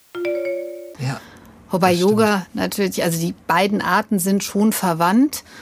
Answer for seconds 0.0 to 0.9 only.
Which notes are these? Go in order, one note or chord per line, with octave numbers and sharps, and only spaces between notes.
F4
D5
C#5
C#5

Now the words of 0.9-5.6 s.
Ja. Wobei Yoga natürlich, also die beiden Arten sind schon verwandt,